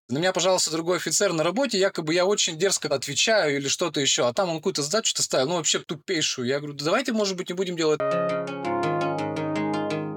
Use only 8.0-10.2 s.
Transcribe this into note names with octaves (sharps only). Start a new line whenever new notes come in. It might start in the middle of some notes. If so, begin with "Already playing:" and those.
Already playing: C#3 D#5
F3
C#3
C#4
G#2 F4
D#3
C#4
G#2
D#3 D#4
G#3
F4
D#3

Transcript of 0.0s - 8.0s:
На меня, пожалуйста, другой офицер на работе, якобы я очень дерзко отвечаю или что-то еще, а там он какую-то задачу-то ставил, ну вообще тупейшую. Я говорю, да давайте, может быть, не будем делать